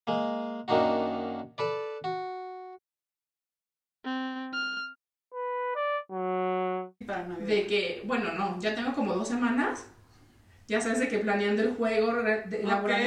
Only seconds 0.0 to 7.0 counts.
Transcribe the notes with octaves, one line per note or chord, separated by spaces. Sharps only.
G#3 A#3
F#2 D#3 A#3 D4 D#4 F#4
A4 B4 D5
F#4
C4
F6
B4
D5
F#3